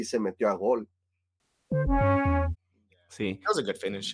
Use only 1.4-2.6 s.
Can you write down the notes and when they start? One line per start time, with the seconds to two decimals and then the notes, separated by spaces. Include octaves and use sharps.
1.72 D3 C5
1.87 F1 C#4
2.01 G2
2.25 E2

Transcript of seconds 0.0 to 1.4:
se metió a gol.